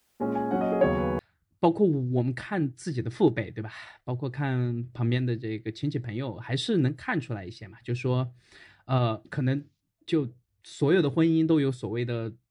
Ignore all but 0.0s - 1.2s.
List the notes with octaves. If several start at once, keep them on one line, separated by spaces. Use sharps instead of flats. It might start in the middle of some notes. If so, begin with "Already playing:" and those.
A#2 G#3 C#4
G#5
A#2 F#3 C#4 F#5
D#5
G#4
D#2 C#3 F#3 B3 C#5
B4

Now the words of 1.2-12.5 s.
包括我们看自己的父辈对吧？包括看旁边的这个亲戚朋友，还是能看出来一些嘛。就说呃，可能就所有的婚姻都有所谓的